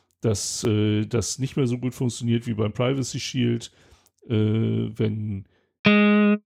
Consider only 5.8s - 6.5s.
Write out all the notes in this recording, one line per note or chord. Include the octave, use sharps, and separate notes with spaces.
G#3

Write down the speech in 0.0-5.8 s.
dass äh, das nicht mehr so gut funktioniert wie beim Privacy Shield, äh, wenn